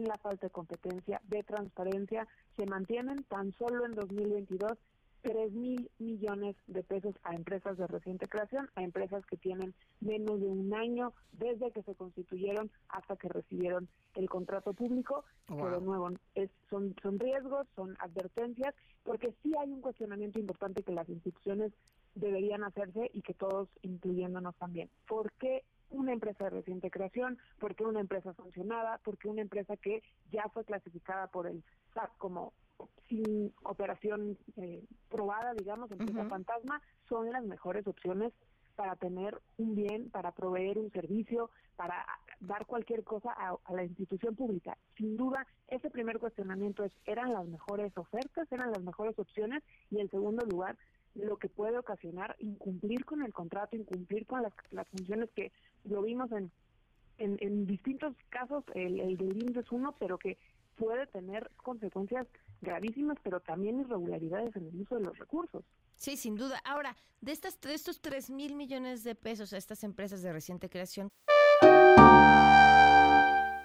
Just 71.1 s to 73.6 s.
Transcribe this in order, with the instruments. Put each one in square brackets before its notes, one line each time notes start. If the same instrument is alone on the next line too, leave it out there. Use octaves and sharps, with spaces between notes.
[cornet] D5
[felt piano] F#4 D#5 [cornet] G5
[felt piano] D2 A#5 D6